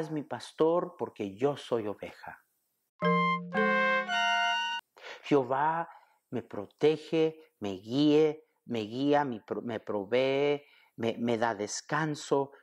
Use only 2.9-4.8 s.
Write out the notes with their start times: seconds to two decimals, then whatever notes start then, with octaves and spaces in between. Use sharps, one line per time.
3.02 F3 A#4 C6
3.55 G#3 F#4 A4 C5
4.09 F5 A#5 F#6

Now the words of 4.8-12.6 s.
Jehová me protege, me guíe, me guía, me provee, me, me da descanso,